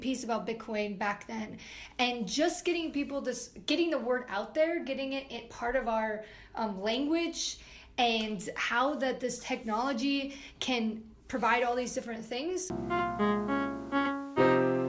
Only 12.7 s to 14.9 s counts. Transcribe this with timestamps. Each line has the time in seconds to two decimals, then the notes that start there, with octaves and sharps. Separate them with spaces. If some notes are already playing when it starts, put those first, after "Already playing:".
Already playing: C2 A#2 F3
12.90 F4
13.20 G#3
13.48 C#4
13.93 C#4
14.37 C3 F3 C4 D#4 G4 C5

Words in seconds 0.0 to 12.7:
piece about Bitcoin back then. And just getting people this, getting the word out there, getting it, it part of our um, language, and how that this technology can provide all these different things.